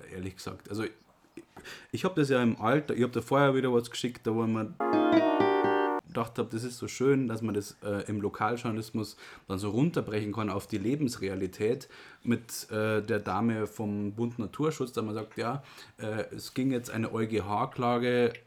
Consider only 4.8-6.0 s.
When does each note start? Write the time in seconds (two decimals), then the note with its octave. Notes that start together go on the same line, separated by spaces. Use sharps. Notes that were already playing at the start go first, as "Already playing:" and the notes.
Already playing: A#3 C#4 F4 G#4
4.93 D#4
5.12 E4
5.16 D4 D#4 F#4 A#4
5.40 G4
5.64 G4